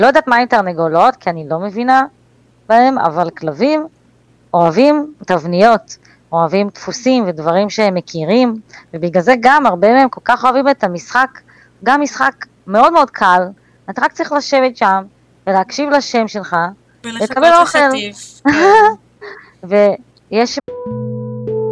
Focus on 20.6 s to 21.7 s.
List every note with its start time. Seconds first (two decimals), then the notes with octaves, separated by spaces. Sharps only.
20.68 B4
20.86 B2 A3
21.47 A4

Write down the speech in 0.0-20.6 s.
לא יודעת מה עם תרנגולות, כי אני לא מבינה בהם, אבל כלבים אוהבים תבניות, אוהבים דפוסים ודברים שהם מכירים, ובגלל זה גם הרבה מהם כל כך אוהבים את המשחק, גם משחק מאוד מאוד קל, אתה רק צריך לשבת שם ולהקשיב לשם שלך, ולקבל אוכל. ויש